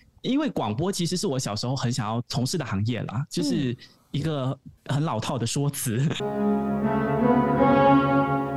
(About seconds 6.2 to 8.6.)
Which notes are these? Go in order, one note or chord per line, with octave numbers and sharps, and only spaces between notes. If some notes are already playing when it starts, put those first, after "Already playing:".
Already playing: D2 C#3 G#3
A3
B3
C#4